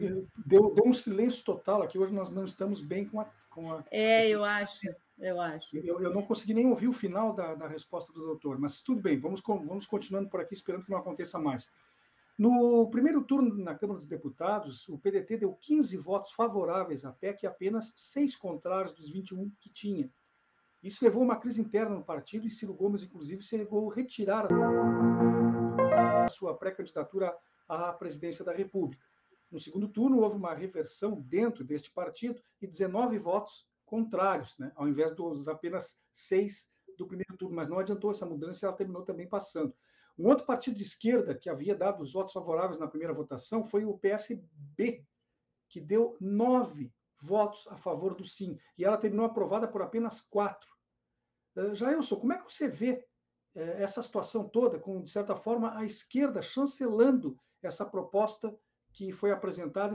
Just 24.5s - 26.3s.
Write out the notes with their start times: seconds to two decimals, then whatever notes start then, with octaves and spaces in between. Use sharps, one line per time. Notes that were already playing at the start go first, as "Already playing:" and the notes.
Already playing: A#2 F3 A#3 G#4 A#4
24.62 A#3
24.82 A#2
25.00 A#2
25.20 A#2
25.40 A#2
25.58 A#2
25.79 A#2 C5
25.92 D#5
25.97 A#2 F5